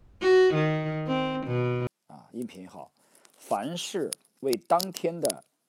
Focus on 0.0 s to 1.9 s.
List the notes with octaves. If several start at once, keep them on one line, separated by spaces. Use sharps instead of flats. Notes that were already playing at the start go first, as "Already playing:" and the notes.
F#4
D#3
C4
B2